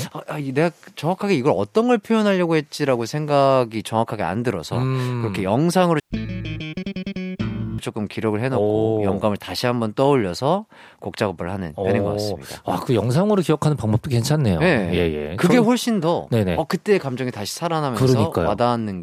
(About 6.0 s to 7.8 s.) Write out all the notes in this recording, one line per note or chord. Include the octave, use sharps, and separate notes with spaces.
A1 A2 A3
F#3
D#3
D#3
F#3
G3
F#3
G3
F#3
A#1 A2 G3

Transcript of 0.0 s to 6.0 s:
아, 아, 이 내가 정확하게 이걸 어떤 걸 표현하려고 했지라고 생각이 정확하게 안 들어서 음. 그렇게 영상으로